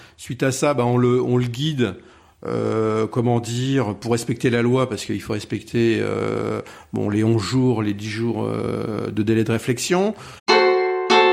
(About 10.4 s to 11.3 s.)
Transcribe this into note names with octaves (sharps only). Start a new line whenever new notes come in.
F#4 A4 C5 C6
F#4 A4 C5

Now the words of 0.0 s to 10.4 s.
Suite à ça, bah, on, le, guide. Euh, comment dire, pour respecter la loi, parce qu'il faut respecter euh, bon les 11 jours, les 10 jours de délai de réflexion.